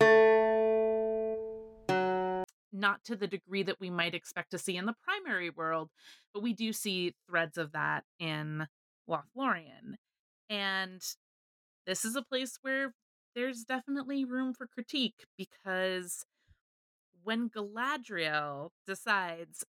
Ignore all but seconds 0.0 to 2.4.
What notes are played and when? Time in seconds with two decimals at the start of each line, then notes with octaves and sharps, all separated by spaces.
0.01 A3
1.89 F#3